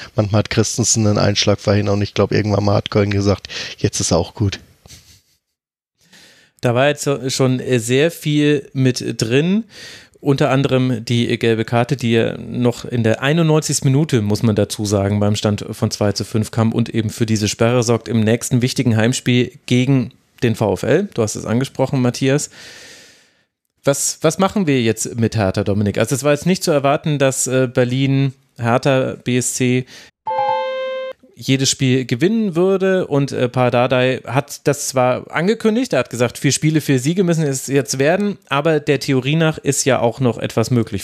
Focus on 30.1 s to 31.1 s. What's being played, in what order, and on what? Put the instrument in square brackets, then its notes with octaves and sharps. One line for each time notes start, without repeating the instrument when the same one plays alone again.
[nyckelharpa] C5 [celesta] A5
[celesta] G#5
A5